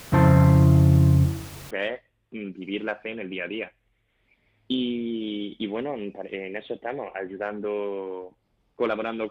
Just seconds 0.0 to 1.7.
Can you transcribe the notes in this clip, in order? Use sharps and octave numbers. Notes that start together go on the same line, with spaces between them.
F2 C#3 E4 C5 A5